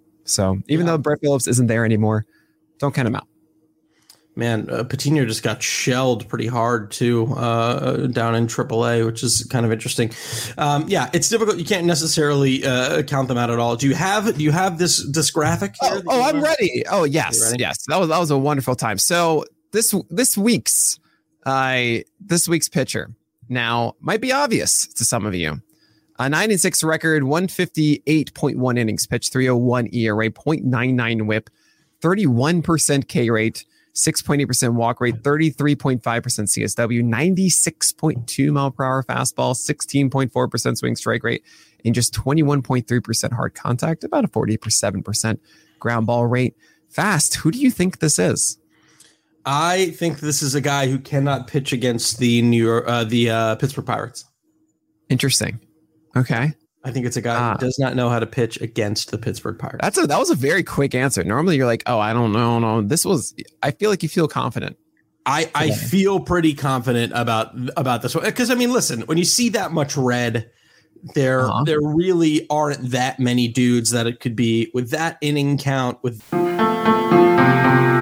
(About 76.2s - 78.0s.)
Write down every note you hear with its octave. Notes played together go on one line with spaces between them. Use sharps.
F3
A3
A3
F3
C3
C3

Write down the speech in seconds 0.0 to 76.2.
So even Yeah. though Brett Phillips isn't there anymore, don't count him out. Man, uh, Patino just got shelled pretty hard too uh, down in AAA, which is kind of interesting. Um, yeah, it's difficult. You can't necessarily uh, count them out at all. Do you have Do you have this this graphic? Here Oh, oh I'm ready. Oh yes, ready? yes. That was that was a wonderful time. So this this week's uh this week's pitcher now might be obvious to some of you. A nine and six record, one fifty eight point one innings pitched, three hundred one ERA, 0.99 WHIP, thirty one percent K rate. 6.8% walk rate, 33.5% CSW, 96.2 mile per hour fastball, 16.4% swing strike rate, and just 21.3% hard contact, about a 47% ground ball rate. Fast, who do you think this is? I think this is a guy who cannot pitch against the New York, uh, the uh, Pittsburgh Pirates. Interesting. Okay. I think it's a guy Ah. who does not know how to pitch against the Pittsburgh Pirates. That's a that was a very quick answer. Normally you're like, oh, I don't know. No, this was I feel like you feel confident. I, I feel pretty confident about about this one because I mean, listen, when you see that much red, there Uh-huh. there really aren't that many dudes that it could be with that inning count, with